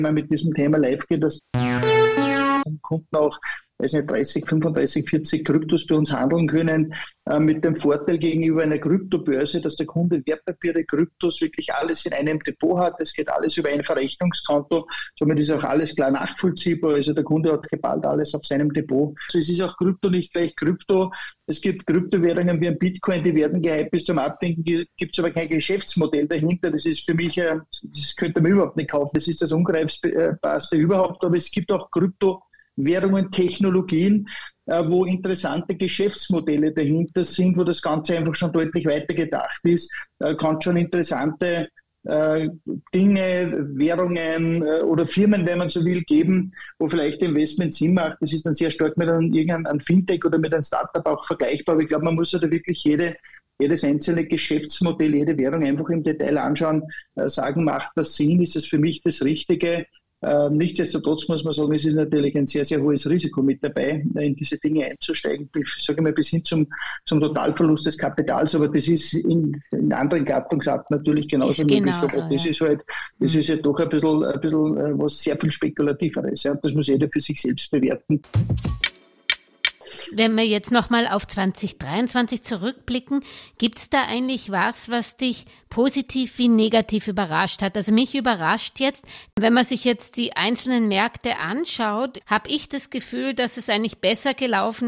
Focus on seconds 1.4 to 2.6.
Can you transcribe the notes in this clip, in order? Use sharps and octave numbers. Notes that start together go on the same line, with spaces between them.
B2
A4
C#4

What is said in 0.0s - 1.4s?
wir mit diesem Thema live gehen, dass